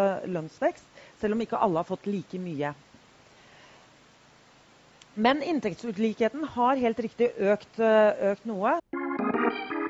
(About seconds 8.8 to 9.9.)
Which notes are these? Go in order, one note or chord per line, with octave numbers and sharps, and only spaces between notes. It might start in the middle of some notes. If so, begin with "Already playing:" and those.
C#4 F4
G#3 A#3 C4 G#4
A#3 B3 D#4 G4 G#4 A#4
G5
D4 E4 G#4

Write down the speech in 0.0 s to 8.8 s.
lønnsvekst, selv om ikke alle har fått like mye. Men inntektsulikheten har helt riktig økt, eh, økt, noe.